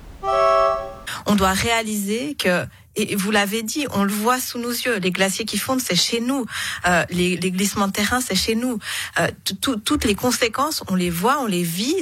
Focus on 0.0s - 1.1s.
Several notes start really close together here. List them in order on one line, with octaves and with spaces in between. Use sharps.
G4 E5 C#5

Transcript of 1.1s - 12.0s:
On doit réaliser que et vous l'avez dit, on le voit sous nos yeux. Les glaciers qui fondent, c'est chez nous. Euh, les, les, glissements de terrain, c'est chez nous. Euh, toutes les conséquences, on les voit, on les vit.